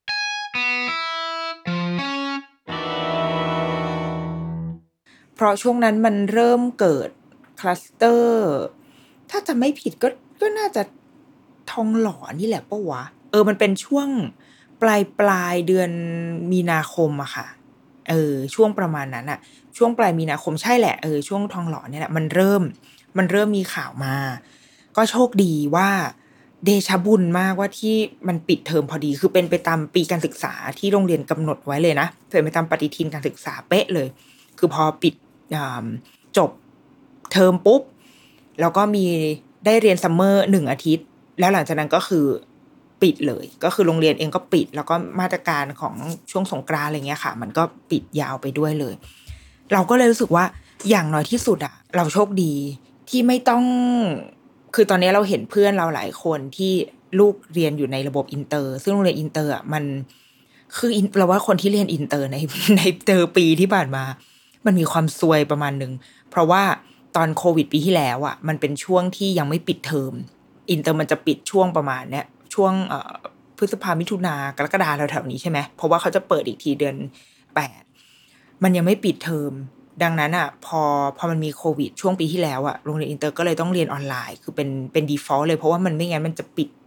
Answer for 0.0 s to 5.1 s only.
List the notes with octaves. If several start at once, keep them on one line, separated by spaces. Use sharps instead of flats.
G#5
B3
E4
F3
C#4
E2 D#3 D4 E4 F#4 B4 D5 E5